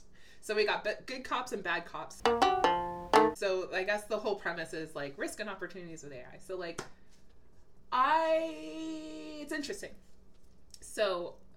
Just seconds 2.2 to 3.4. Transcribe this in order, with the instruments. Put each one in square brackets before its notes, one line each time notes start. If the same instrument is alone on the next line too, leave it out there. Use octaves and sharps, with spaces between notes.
[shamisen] A#3
F#4 G4
F3
D#3 A3